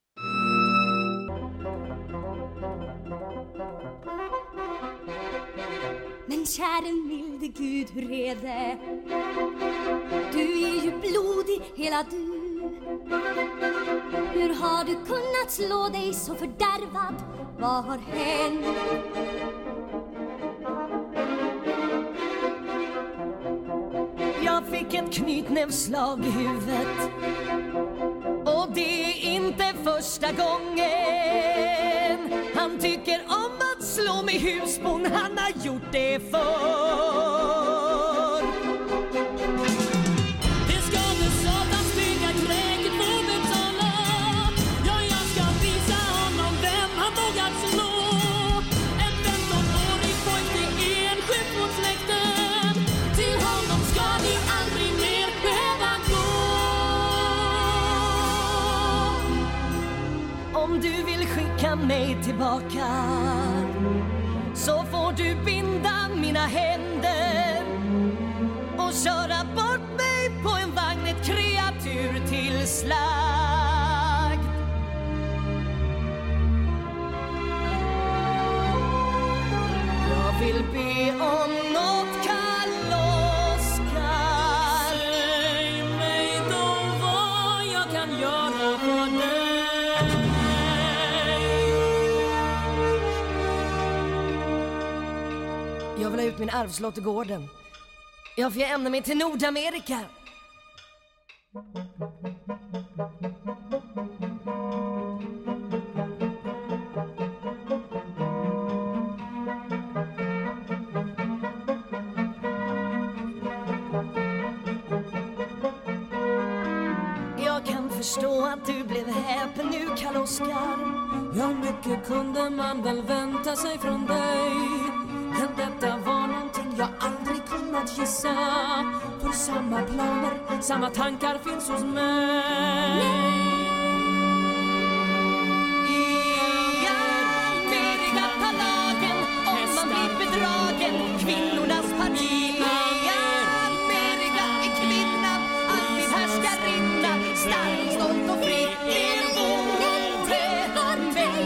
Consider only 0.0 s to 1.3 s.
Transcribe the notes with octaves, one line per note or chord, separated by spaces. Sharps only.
A#2 G3 E6